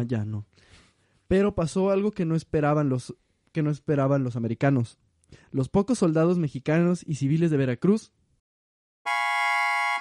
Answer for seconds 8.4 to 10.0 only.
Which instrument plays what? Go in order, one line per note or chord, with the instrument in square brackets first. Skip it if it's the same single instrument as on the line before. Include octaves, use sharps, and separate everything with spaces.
[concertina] F5 G#5 B5 C#6